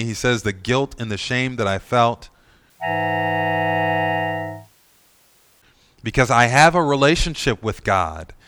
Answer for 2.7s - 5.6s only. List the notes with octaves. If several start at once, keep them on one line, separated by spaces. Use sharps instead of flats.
G#2 E3 E5 F#5 G#5 A#5